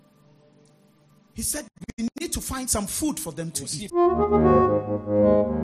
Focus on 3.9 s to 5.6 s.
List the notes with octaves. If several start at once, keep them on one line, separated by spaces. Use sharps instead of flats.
F4
D#2 F#4
G#4
D#2
G#4
G#2 F#4
G#2
G#2
G#2
D#2 G#3
D#2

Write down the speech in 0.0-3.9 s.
He said, We need to find some food for them to eat.